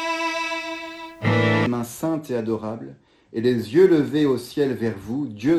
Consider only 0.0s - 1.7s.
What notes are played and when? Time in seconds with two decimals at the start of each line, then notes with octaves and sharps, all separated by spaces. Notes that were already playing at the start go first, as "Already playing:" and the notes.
Already playing: E4
1.23 A2 E3 A#3 D4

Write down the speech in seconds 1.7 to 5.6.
mains saintes et adorables, et les yeux levés au ciel vers vous, Dieu